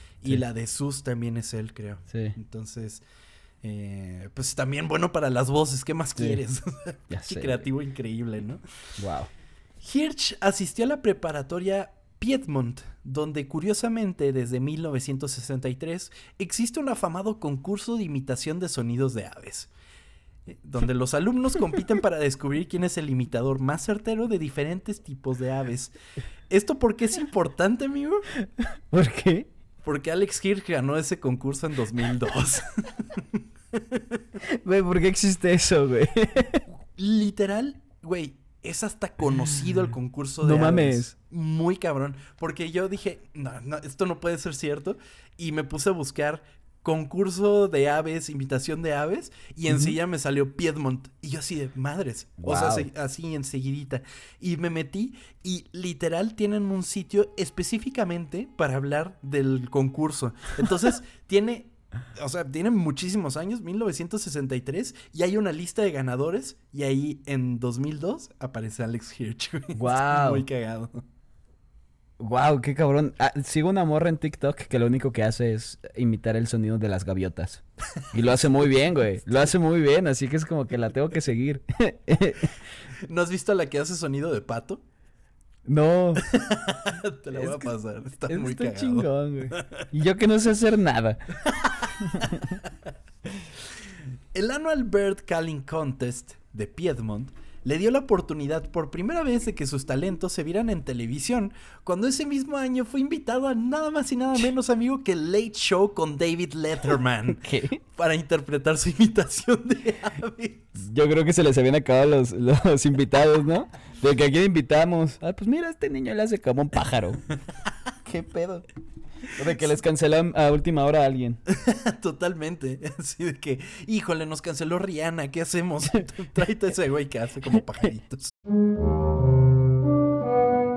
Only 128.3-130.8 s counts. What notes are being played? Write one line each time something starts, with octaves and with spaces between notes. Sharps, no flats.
G#3
D#2
C3
D4
B3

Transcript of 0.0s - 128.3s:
Y la de Sus también es él, creo. Sí. Entonces, eh, pues también bueno para las voces, ¿qué más quieres? Qué creativo increíble, ¿no? Wow. Hirsch asistió a la preparatoria Piedmont, donde curiosamente desde 1963 existe un afamado concurso de imitación de sonidos de aves, eh, donde los alumnos compiten para descubrir quién es el imitador más certero de diferentes tipos de aves. ¿Esto por qué es importante, amigo? ¿Por qué? Porque Alex Hirsch ganó ese concurso en 2002. Güey, ¿por qué existe eso, güey? Literal, güey, es hasta conocido el concurso de No mames. Muy cabrón. Porque yo dije, no, no, esto no puede ser cierto. Y me puse a buscar concurso de aves, invitación de aves, y en sí ya me salió Piedmont. Y yo así de madres. O sea, así enseguidita. Y me metí y literal tienen un sitio específicamente para hablar del concurso. Entonces, tiene o sea, tiene muchísimos años, 1963, y hay una lista de ganadores, y ahí en 2002 aparece Alex Hirsch. Wow. Muy cagado. Wow, qué cabrón. Ah, sigo una morra en TikTok que lo único que hace es imitar el sonido de las gaviotas. Y lo hace muy bien, güey. Lo hace muy bien, así que es como que la tengo que seguir. ¿No has visto la que hace sonido de pato? No. Te la voy a pasar. Está muy está chingón, güey. Y yo que no sé hacer nada. El Annual Bird Calling Contest de Piedmont le dio la oportunidad por primera vez de que sus talentos se vieran en televisión, cuando ese mismo año fue invitado a nada más y nada menos, amigo, que Late Show con David Letterman. ¿Qué? Para interpretar su imitación de aves. Yo creo que se les habían acabado los, los invitados, ¿no? De que aquí invitamos. Ah, pues mira, este niño le hace como un pájaro. ¿Qué pedo? De que les cancelan a última hora a alguien. Totalmente. Así de que, híjole, nos canceló Rihanna, ¿qué hacemos? Tráete ese güey que hace como pajaritos.